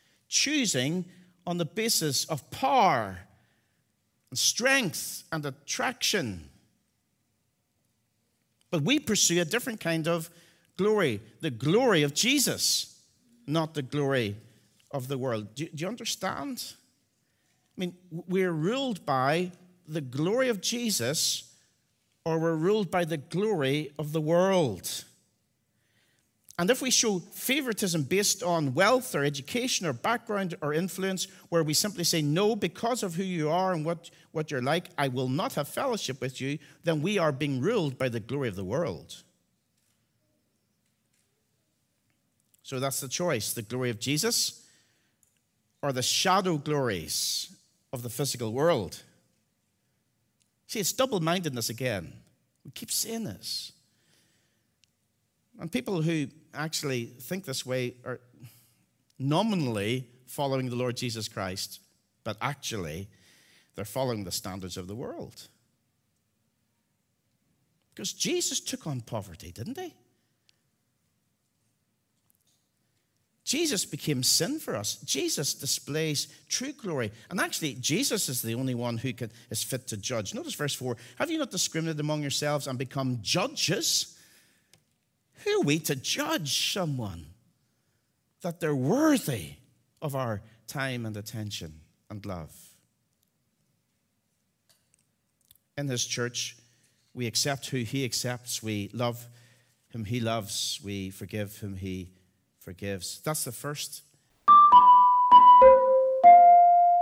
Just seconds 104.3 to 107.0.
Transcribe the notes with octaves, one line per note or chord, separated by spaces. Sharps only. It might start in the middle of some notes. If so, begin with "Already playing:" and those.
D6
B5
B5
C5
F5